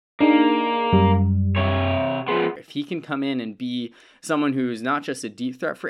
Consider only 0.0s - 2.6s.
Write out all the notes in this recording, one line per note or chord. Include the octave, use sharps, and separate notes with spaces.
A#3 D4 D#4 G#4
F#2 G3
C3 C#5
F3 B3 G#4 C6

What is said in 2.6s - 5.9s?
If he can come in and be someone who's not just a deep threat for